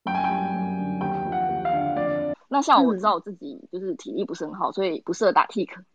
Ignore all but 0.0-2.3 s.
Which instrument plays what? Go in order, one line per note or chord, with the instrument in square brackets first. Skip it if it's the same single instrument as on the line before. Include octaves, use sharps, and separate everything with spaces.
[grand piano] F#2 G5
G#5
G5
G3
F#2
D3
D#2 G5
F3
F#5
D#2
F5
D3
F2 D5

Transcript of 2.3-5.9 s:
那像我知道我自己就是体力不是很好，所以不适合打 tick。